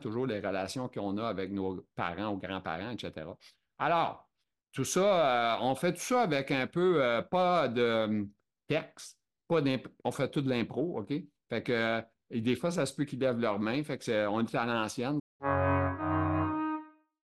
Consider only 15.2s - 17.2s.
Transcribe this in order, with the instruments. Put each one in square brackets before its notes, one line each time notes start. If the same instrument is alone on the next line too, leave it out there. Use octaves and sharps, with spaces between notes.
[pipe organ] F#2 C#3 C#4
F#2 D#3 D#4